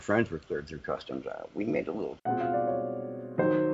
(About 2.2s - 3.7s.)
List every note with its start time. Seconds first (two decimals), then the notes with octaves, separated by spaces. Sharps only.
2.25 B2 G#3 C4 F4 F#5
2.40 F5
2.54 D5
2.67 C#5
3.38 D#2 D#3 F#3 C5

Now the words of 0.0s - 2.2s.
friends were cleared through customs, uh, we made a little